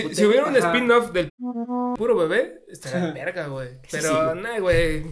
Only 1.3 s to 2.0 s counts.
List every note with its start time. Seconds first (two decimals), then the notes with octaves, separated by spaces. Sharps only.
1.39 B3
1.53 A#3
1.66 B3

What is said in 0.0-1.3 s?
empute. si hubiera un spin-off del